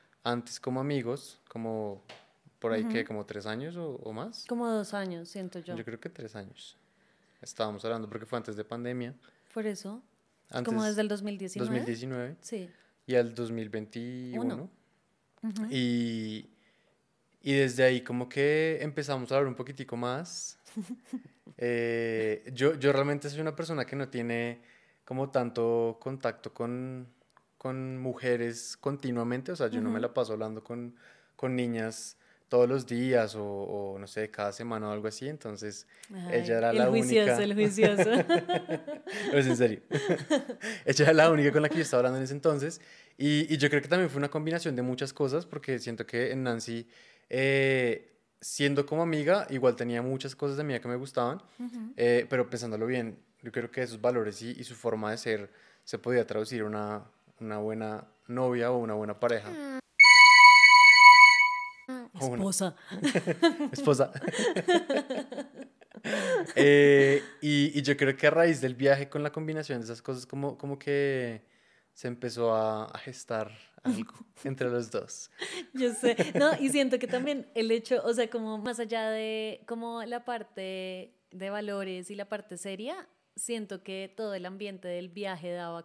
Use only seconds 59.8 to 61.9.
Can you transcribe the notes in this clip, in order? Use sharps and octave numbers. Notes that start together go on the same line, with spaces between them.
B5 C#7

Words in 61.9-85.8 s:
O una- Esposa. esposa. Eh, y, y yo creo que a raíz del viaje con la combinación de esas cosas, como, como que se empezó a, a gestar algo entre los dos. Yo sé. No, y siento que también el hecho, o sea, como más allá de como la parte de valores y la parte seria, siento que todo el ambiente del viaje daba